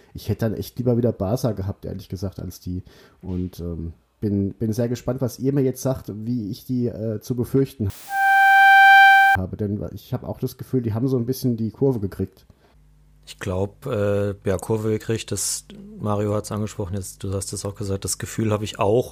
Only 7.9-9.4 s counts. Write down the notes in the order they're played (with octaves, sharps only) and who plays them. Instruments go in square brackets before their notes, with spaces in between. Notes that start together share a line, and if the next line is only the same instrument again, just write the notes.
[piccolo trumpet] G5